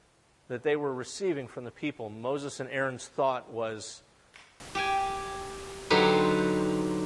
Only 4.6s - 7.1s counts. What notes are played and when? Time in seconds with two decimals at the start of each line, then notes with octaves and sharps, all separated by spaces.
4.75 G4 G5 G#5
5.90 D3 F#3 D#4 G4 B4 C5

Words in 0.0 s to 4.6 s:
that they were receiving from the people, Moses and Aaron's thought was